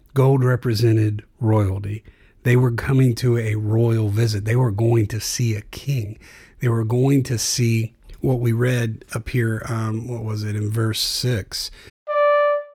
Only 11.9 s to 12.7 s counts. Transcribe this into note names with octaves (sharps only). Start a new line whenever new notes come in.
D5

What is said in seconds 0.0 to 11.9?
gold represented royalty. They were coming to a royal visit. They were going to see a king. They were going to see what we read up here. Um, what was it in verse six?